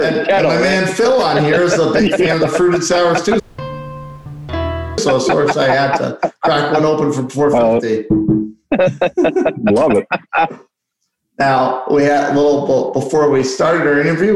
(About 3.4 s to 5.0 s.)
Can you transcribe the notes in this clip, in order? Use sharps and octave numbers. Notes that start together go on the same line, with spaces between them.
D3 A#3 C5
D3
E2 B2 E4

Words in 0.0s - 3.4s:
and- and my right? man Phil on here is a big fan of the fruited sours too.